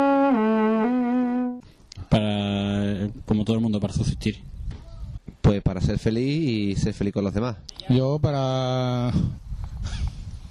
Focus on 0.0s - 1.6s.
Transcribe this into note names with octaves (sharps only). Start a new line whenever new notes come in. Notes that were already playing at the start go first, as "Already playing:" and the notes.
Already playing: C#4
A3
B3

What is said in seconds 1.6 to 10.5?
Para, como todo el mundo, para subsistir. Pues para ser feliz y ser feliz con los demás. Yo para...